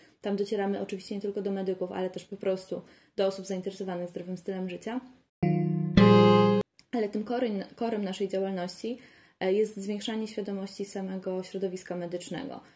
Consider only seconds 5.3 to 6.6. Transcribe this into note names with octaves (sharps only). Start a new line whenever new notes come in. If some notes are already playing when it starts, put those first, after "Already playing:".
D#3 F#3 F4
A#2 F3 G3 G#4 C5